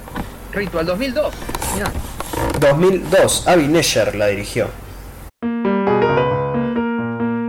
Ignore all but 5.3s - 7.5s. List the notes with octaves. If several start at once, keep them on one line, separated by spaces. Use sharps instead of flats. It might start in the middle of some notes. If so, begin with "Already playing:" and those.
A#3
G3
B2 G#4
A#4
C#2
B4
C#2
A#3
A#3 A#4
A#2
A#3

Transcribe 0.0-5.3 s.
Ritual 2002. Mirá. 2002. Abby Nesher la dirigió.